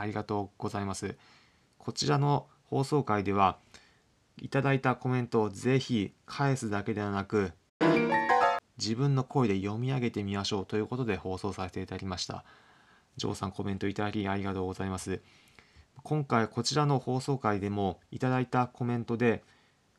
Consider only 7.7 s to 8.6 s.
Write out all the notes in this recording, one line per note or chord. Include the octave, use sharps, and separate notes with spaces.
D#3 E3 G3 D4 E4 F4
A#3 D7
C#5 A5 A#6
B4 F#5 G5 A#5 C6 G#6
C#5 F5 A5 D#6 E6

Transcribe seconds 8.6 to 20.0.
自分の声で読み上げてみましょうということで放送させていただきました。ジョーさんコメントいただきありがとうございます。今回こちらの放送回でもいただいたコメントで、